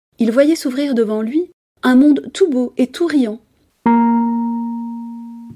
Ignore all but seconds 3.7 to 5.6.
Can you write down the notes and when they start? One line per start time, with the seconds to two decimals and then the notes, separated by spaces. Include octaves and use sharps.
3.86 A#3 A#5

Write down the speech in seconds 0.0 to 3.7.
il voyait s'ouvrir devant lui un monde tout beau et tout riant.